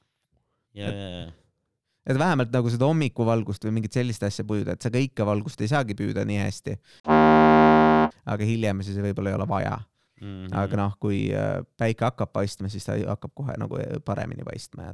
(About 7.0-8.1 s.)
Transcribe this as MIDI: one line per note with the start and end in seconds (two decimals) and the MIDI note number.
7.07 8.05 39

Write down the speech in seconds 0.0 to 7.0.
ja, ja, ja. et vähemalt nagu seda hommikuvalgust või mingit sellist asja püüda, et sa kõike valgust ei saagi püüda nii hästi,